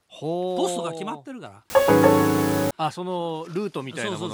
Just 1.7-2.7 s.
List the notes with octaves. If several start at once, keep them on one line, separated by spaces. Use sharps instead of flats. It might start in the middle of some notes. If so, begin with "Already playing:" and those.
C#5
G#2 D#3 F#3 C#4 G#4 B4
A4 C#5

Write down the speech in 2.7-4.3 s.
あそのルートみたいなものが。